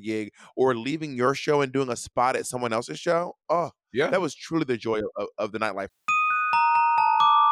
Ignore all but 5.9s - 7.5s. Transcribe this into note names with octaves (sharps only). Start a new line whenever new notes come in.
D#6 D#7
F#6
A#5
A#5
A5
D6